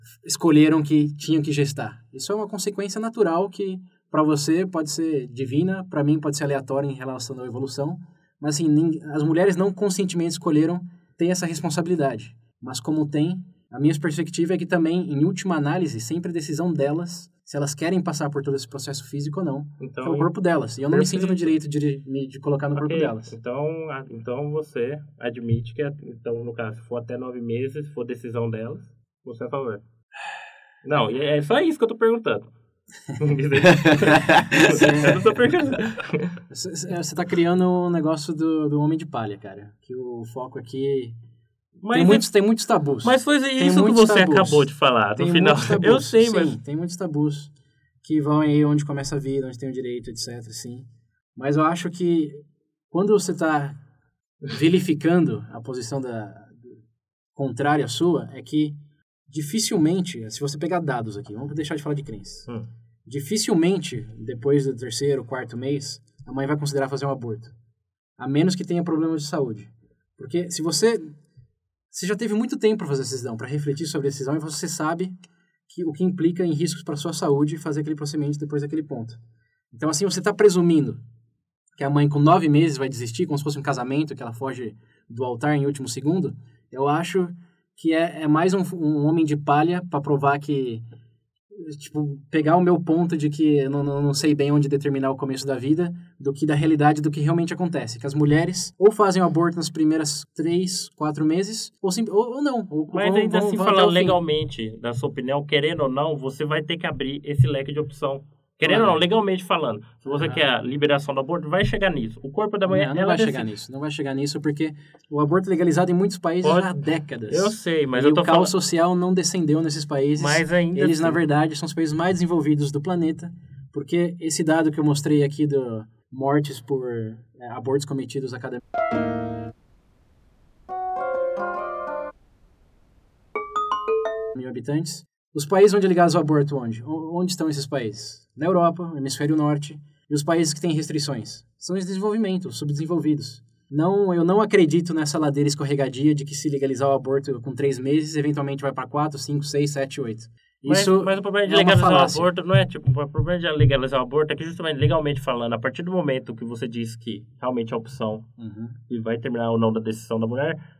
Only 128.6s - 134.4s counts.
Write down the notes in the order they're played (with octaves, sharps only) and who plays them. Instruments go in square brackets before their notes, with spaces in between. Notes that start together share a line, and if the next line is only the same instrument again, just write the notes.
[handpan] E5 F5
[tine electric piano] D#2 A2 [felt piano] A#3 D#4
[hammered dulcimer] F#4 F#5
C5 C#5 F5
F4 C5
G3 F4
F4 D5 D#5
D4
[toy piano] G#4
D#6
C6
A4
E5